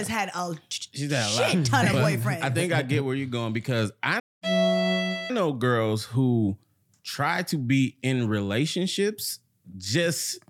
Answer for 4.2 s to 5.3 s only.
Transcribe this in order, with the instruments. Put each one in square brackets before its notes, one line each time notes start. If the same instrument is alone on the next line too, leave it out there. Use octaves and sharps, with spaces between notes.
[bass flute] F#3 [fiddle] E5